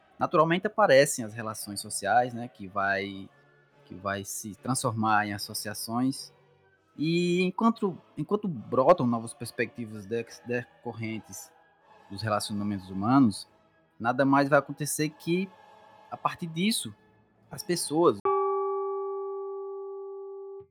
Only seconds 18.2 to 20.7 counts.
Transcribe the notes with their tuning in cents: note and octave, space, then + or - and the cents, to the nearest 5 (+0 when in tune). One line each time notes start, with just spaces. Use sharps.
G4 +0 G#5 +0 D6 -35